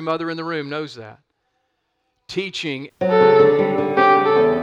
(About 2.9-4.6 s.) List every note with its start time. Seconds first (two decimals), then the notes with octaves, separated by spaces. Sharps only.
3.01 F#3
3.10 A4
3.20 C#3
3.39 D3
3.59 G3
3.78 D3
3.97 C#4 G4
4.17 C#3
4.26 A4
4.35 E2